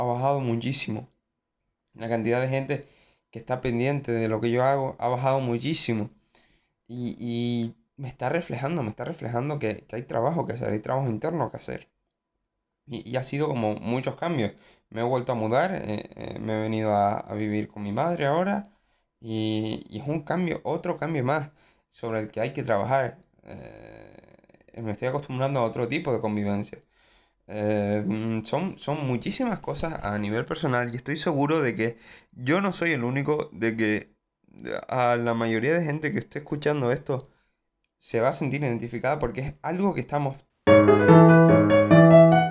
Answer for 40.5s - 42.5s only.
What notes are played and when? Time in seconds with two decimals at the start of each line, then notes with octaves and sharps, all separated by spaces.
40.67 G#2 C#5
40.88 G#4
40.99 B4
41.08 E3 A4
41.29 B4
41.49 G#2 C#5
41.70 C#5
41.91 E3 D5
42.11 E5
42.32 F#5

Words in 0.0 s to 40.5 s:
bajado muchísimo. La cantidad de gente que está pendiente de lo que yo hago ha bajado muchísimo. Y, me está reflejando, me está reflejando que, hay trabajo que hacer, hay trabajo interno que hacer. Y, ha sido como muchos cambios. Me he vuelto a mudar, eh, eh, me he venido a, vivir con mi madre ahora. Y, es un cambio, otro cambio más sobre el que hay que trabajar. Eh, me estoy acostumbrando a otro tipo de convivencia. son, son muchísimas cosas a nivel personal y estoy seguro de que yo no soy el único de que a la mayoría de gente que esté escuchando esto se va a sentir identificada porque es algo que estamos